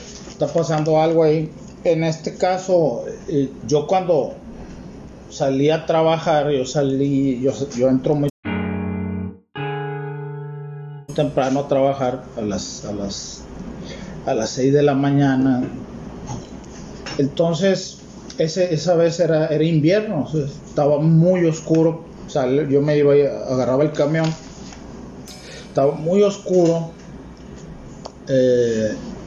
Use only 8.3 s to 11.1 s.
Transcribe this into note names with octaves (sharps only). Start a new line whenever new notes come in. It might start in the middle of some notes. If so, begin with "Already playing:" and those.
F#2 A3 D4 G#4 A#4
D3 G#4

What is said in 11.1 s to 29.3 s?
temprano a trabajar a las, a las, a las 6 de la mañana. Entonces, ese, esa vez era, era invierno, estaba muy oscuro. O sea, yo me iba, agarraba el camión, estaba muy oscuro eh,